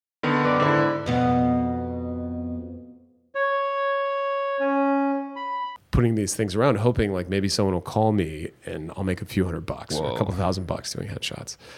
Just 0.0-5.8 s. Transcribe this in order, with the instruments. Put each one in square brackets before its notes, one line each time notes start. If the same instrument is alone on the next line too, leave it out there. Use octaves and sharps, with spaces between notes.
[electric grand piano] D3 D#3 B3
[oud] F#2 B4 D5
[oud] G#2 E4 [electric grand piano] D3
[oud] F2 B2 B3
[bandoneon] C#5
C#4
B5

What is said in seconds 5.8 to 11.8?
Putting these things around, hoping like maybe someone will call me and I'll make a few hundred bucks or a couple thousand bucks doing headshots.